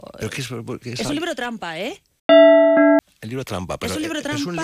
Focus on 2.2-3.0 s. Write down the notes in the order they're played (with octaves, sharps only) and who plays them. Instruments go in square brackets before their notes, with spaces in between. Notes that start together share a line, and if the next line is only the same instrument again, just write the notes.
[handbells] D4 E5
D4